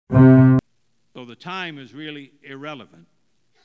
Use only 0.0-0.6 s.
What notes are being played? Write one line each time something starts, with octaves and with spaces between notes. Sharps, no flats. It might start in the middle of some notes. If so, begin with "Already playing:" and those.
C3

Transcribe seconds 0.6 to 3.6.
So the time is really irrelevant.